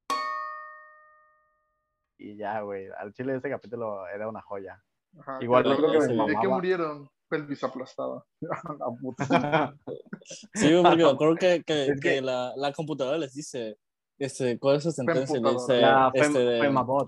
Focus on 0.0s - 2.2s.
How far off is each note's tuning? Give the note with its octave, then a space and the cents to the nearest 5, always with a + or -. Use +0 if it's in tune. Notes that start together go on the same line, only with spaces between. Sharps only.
D#5 -25 C#6 +0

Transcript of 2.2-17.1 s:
Y ya, güey, al chile de ese capítulo era una joya. Ajá, Igual yo creo que ¿De me qué mamaba. murieron? Pelvis aplastada. La puta. Sí, porque me acuerdo que, que, Es que- que la, la computadora les dice, este, ¿cuál es su sentencia? Le dice, La fem- este, de- femabot.